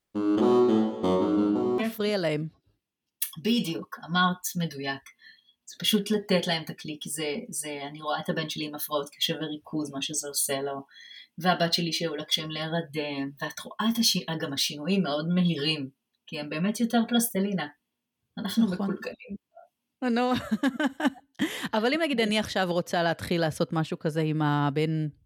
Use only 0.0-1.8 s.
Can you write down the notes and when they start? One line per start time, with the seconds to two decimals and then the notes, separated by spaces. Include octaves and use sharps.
0.15 G#2
0.37 A2
0.41 B2
0.68 A2
1.03 F#2
1.20 G#2
1.37 G#2
1.55 B2